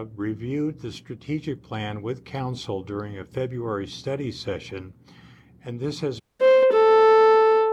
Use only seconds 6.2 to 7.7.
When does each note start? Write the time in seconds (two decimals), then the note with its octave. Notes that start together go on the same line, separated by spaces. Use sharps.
6.41 C5
6.72 A4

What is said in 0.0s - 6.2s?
reviewed the strategic plan with Council during a February study session, and this has